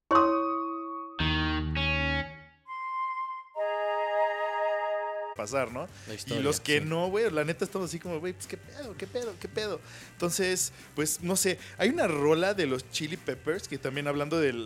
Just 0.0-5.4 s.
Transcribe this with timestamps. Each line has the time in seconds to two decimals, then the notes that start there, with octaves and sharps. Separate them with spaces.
0.11 E4 C#5 C6 C#6 D#6
1.20 D#2 D#3
1.77 C#4
2.65 C6
3.56 G#4 D#5 A#5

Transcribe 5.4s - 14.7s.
pasar, ¿no? Y los que sí. no, güey, la neta estamos así como, güey, pues qué pedo, qué pedo, qué pedo. Entonces, pues no sé, hay una rola de los Chili Peppers que también hablando de,